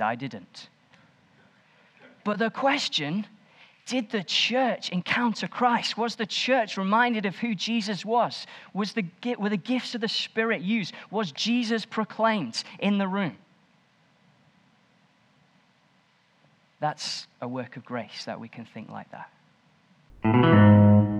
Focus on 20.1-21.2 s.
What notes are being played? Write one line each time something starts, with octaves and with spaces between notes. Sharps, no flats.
A2
B2
E3
G#2